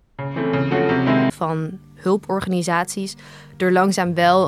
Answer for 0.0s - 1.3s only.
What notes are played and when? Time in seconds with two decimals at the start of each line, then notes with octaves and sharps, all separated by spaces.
0.19 C#3
0.36 E3 A3 C4
0.53 C#3
0.71 F3 A3 C#4 F#4
0.89 C3
1.06 D#3 G#3 C4 E4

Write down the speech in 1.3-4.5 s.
van hulporganisaties er langzaam wel